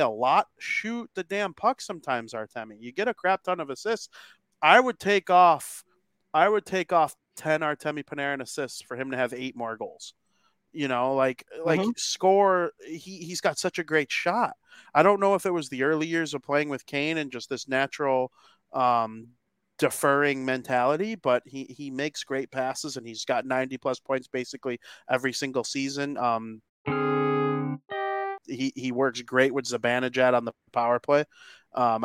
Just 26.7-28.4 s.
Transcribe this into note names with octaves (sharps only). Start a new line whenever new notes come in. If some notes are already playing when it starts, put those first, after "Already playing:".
D3 C4 G#4 F6
G4 D#5